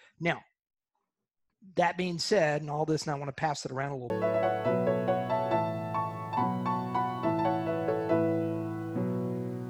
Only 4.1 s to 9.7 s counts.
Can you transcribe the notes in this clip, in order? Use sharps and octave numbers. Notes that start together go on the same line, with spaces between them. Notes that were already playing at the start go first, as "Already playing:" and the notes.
Already playing: A2 F#3 A4 B4 C#5
B4 E5
E5
C#5 F#5
B2 F#3 B4 E5
A4 C#5
C#5 F#5
E5 A5
A2 E3 E5 A5
A5 C#6
A5
B2 F#3 F#5 B5
A5 C#6
F#5 B5
A2 E3 E5 A5
A5
C#5 F#5
B4 E5
A4 C#5
A2 E3 B4 E5
B2 F#3